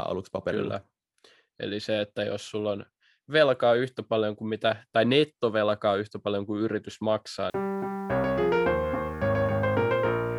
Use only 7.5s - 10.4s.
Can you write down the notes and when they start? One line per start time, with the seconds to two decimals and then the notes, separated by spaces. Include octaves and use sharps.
7.54 G3
7.82 G3
8.10 C2 C#5
8.24 C#5
8.38 F3 G#4
8.52 A#4
8.66 D#2 C5
8.93 D#2
9.21 G#1 C#5
9.35 C#5
9.49 G#1 C#5
9.63 C5
9.77 A#2 A#4
9.91 C5
10.03 A#1 A#4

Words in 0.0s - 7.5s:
aluksi paperilla. Kyllä. Eli se, että jos sulla on velkaa yhtä paljon kuin mitä, tai nettovelkaa yhtä paljon kuin yritys maksaa,